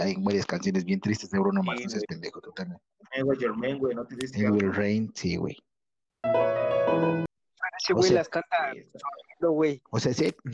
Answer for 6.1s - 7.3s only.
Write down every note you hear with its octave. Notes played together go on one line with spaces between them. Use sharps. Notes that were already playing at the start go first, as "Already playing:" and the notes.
A#2 E5
B4
C#5
D#5
C#5
G#2 E3 B4
B4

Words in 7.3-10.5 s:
Ese O güey sea- las canta, güey. O sea, sí hay,